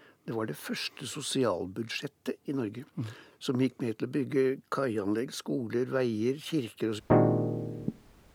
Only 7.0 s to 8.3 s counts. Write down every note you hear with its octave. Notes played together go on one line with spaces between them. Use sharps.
A#2 D#3 G#3 C4 D4 F#4